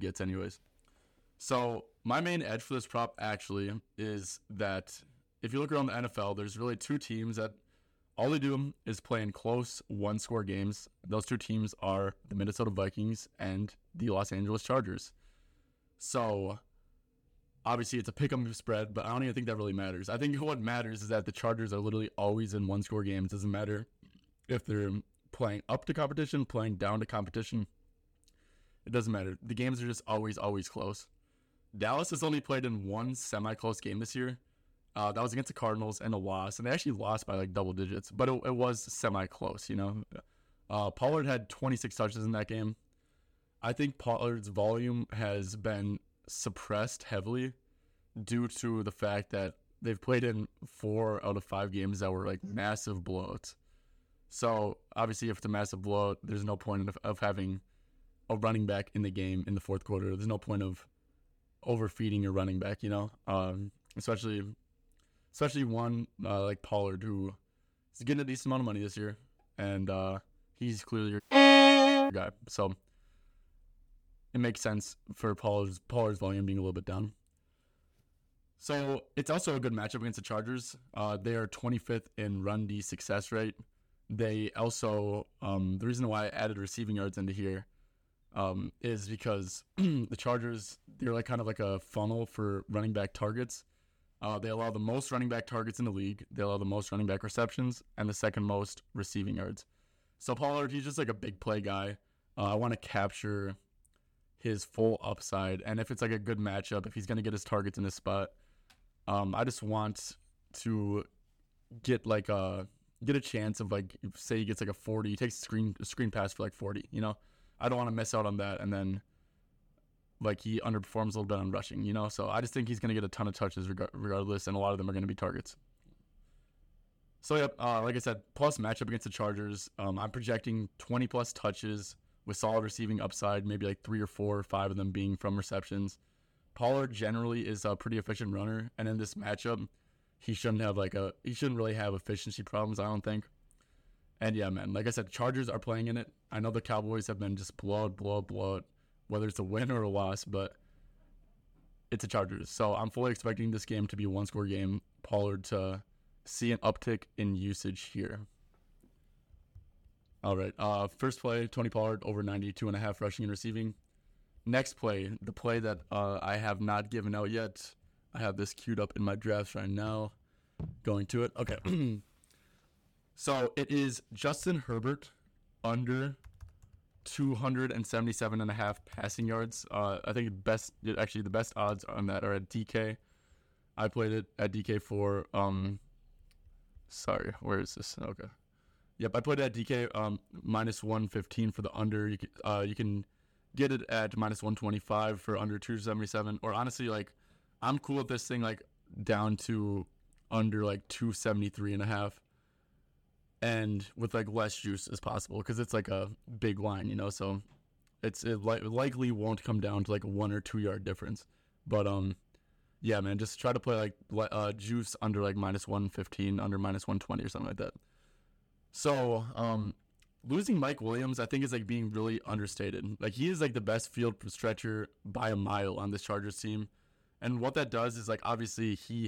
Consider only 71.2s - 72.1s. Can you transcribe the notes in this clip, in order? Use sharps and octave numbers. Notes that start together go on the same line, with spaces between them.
C#4 D#5